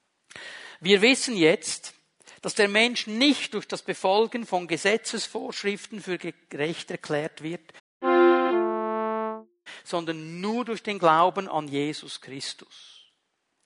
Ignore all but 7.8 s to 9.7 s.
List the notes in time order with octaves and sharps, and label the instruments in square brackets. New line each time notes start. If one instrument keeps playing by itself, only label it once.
[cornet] C4 [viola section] F4
[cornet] A3